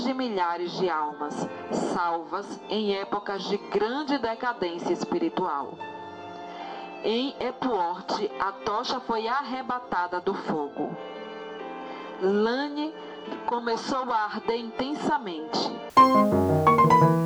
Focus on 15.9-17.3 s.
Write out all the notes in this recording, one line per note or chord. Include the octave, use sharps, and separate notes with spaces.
C4 C6
G#3
F#2
D#3
A#3 C#6
C6
E3
B5
E3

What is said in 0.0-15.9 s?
de milhares de almas, salvas em épocas de grande decadência espiritual. Em Epuorte, a tocha foi arrebatada do fogo. Lane começou a arder intensamente